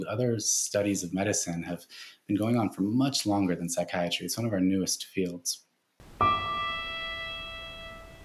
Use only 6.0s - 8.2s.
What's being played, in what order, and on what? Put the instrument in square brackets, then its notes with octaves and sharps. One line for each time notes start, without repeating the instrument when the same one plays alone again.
[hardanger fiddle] E5 [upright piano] D6